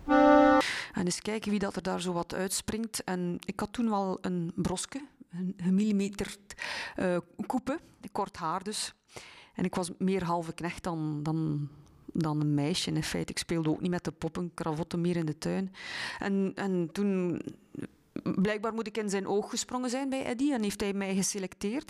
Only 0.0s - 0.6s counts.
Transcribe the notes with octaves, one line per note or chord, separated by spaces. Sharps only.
C4 D4